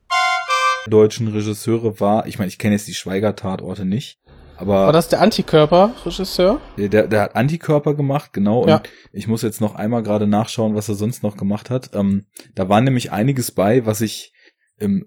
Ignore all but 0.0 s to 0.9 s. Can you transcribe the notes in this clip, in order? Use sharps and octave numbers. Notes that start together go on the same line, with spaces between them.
F5 F#5 C6
C5 D6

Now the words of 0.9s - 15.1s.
deutschen Regisseure war, ich meine, ich kenne jetzt die Schweiger-Tatorte nicht, aber War das der Antikörper-Regisseur? Der, der hat Antikörper gemacht, genau. Ja. Und ich muss jetzt noch einmal gerade nachschauen, was er sonst noch gemacht hat. Ähm, da war nämlich einiges bei, was ich ähm,